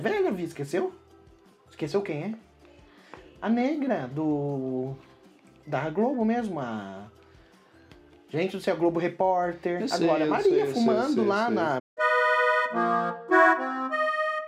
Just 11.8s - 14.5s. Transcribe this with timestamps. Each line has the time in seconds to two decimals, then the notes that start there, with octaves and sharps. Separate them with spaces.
11.99 B4 D#5
12.73 F3 A#3
13.31 E4 F#4
13.58 C4
13.91 D#5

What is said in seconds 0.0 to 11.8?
velha, Vi. Esqueceu? Esqueceu quem é? A negra do. Da Globo mesmo, a. Gente do céu, Globo Repórter. Eu a sei, Glória Maria sei, fumando sei, lá na